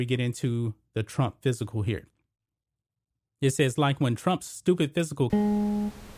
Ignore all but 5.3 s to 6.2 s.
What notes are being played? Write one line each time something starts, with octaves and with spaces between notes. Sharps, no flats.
G#3